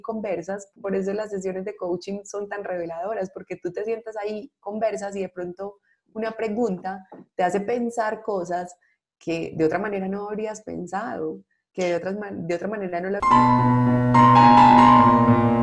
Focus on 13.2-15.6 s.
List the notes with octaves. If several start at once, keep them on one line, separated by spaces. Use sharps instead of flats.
C6
B2 A5 B5
B2
B2
B2 A#5 C6
G#5 A#5
B2
A5 B5
B2
A#5 C6
A#2
A#2